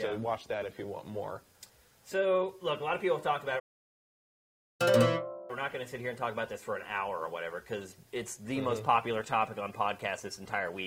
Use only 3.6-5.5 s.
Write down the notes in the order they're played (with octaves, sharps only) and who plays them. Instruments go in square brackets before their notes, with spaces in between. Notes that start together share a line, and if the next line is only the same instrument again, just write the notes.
[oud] F3
G3
A#2
E3